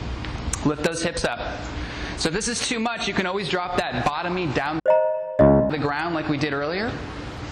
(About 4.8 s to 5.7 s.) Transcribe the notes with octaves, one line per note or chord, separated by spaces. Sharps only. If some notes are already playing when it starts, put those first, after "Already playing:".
C5 D#5 A#5
C#2 C#3 D#5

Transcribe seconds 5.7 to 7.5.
the ground like we did earlier.